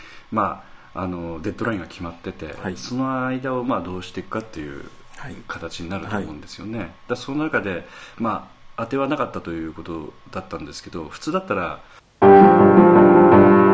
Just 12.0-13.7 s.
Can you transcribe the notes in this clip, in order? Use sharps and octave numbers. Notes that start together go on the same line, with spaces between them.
G2 G4
F3
G2
F3
G2
F3
G2